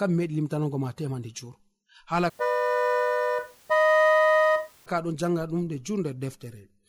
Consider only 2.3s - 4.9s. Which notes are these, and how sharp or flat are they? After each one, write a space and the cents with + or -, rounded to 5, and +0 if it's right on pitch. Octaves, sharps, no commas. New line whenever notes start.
B4 +0 D5 +45
D#5 +0 B5 +5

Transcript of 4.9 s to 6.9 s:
ka ɗon janga ɗum nde jur nder deftere.